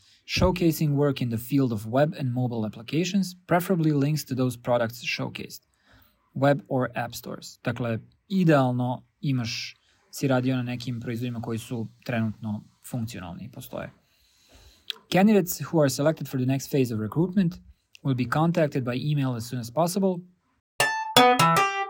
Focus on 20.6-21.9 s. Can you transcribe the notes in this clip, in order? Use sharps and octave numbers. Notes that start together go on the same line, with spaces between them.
A5
B3
E3
G4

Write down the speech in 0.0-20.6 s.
showcasing work in the field of web and mobile applications, preferably links to those products showcased, web or app stores. Dakle, idealno imaš, si radio na nekim proizvodima koji su trenutno funkcionalni postoje. Candidates who are selected for the next phase of recruitment will be contacted by email as soon as possible.